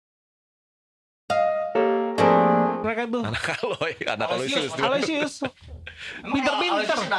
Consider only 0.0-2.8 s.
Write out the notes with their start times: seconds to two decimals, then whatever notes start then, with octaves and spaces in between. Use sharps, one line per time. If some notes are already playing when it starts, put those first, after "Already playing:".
1.30 D#5 F5
1.75 A#3 G4 A4 C#5
2.18 F3 A3 A#3 C4 D4 G#4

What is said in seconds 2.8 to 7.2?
mereka tuh. Anak aloy, anak Aloysius. aloysius. Pinter-pinter.